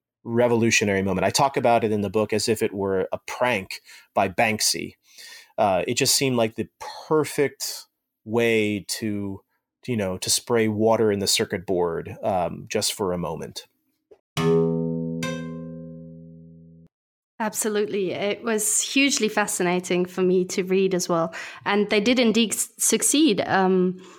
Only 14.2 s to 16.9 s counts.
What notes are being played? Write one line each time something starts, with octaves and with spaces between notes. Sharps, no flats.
E2
C5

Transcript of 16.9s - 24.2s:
Absolutely. It was hugely fascinating for me to read as well. And they did indeed succeed um,